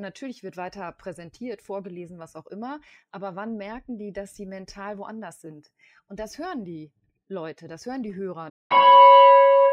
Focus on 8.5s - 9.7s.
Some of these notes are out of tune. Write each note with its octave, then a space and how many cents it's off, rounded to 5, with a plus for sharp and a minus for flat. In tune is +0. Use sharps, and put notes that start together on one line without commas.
C#5 -10 B5 +0